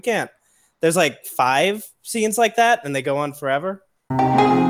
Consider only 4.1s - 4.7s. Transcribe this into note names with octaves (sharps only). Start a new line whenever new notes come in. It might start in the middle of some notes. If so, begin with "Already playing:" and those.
Already playing: C3
D#4 G4
C4 G#4
F3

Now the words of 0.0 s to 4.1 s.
can't." There's like five scenes like that, and they go on forever.